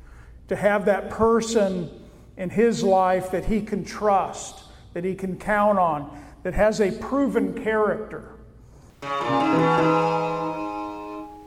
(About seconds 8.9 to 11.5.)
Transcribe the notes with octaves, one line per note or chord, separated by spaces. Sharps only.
C#3
A#2
C#3
G#2
E3
B2
G#2 E3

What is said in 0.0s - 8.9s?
to have that person in his life that he can trust, that he can count on, that has a proven character.